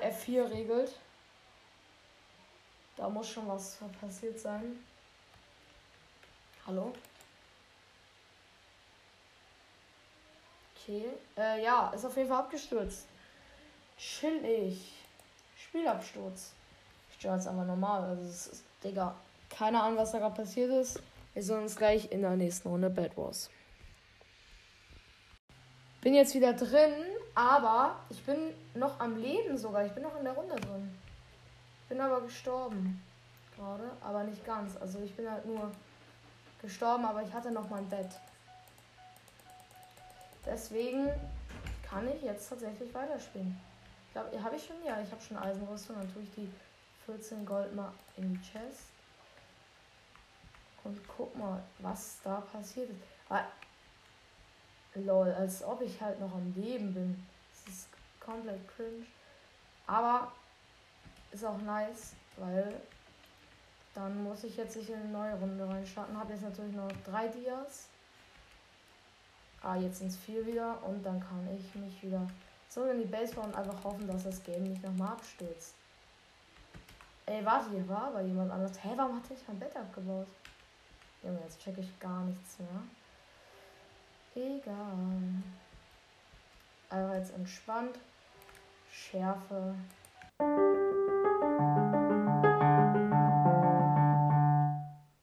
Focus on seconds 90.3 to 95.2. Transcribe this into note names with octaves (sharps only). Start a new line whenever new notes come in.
D4
G4
G4
G4
G4
G#4
D4
D3
G#3
D4
G#3
D3
G#4
D3
G#3
G#3
D3
D3
F3
D3
D3
D3
D3
D3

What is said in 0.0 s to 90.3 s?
F4 regelt. Da muss schon was passiert sein. Hallo? Okay. Äh, ja, ist auf jeden Fall abgestürzt. Chillig. Spielabsturz. Ich stelle jetzt aber normal. Also, es ist, Digga, keine Ahnung, was da gerade passiert ist. Wir sehen uns gleich in der nächsten Runde Bad Wars. Bin jetzt wieder drin, aber ich bin noch am Leben sogar. Ich bin noch in der Runde drin. Bin aber gestorben. Gerade, aber nicht ganz. Also ich bin halt nur gestorben, aber ich hatte noch mein Bett. Deswegen kann ich jetzt tatsächlich weiterspielen. Ich glaube, habe ich schon? Ja, ich habe schon Eisenrüstung. Dann tue ich die 14 Gold mal in die Chest. Und guck mal, was da passiert ist. Aber, lol, als ob ich halt noch am Leben bin. Das ist komplett cringe. Aber ist auch nice, weil dann muss ich jetzt nicht in eine neue Runde reinstarten. Habe jetzt natürlich noch drei Dias. Ah, jetzt sind es vier wieder und dann kann ich mich wieder zurück in die Base bauen und einfach hoffen, dass das Game nicht nochmal abstürzt. Ey, warte, hier war aber jemand anders. Hä, warum hatte ich mein Bett abgebaut? Junge, jetzt check ich gar nichts mehr. Egal. Aber jetzt entspannt. Schärfe.